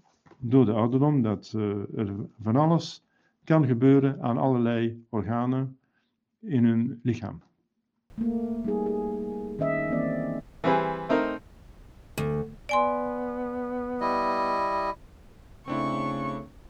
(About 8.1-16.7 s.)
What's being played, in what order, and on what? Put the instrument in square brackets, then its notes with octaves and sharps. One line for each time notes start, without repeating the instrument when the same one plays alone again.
[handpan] A3 A#3
G3 D#4 G#4
G#4
D#3 C#4 D#5 E5
E3 A#3 C4 D5
[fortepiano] E3 G3 C4 G#4 B4
A3 C4 D#4 A#4
[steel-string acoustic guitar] D2
[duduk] B3 [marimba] D5 G#5 C6
[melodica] G3 E4 D#5
[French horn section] C#3 A3 [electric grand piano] C4 D4 E4 [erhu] C#6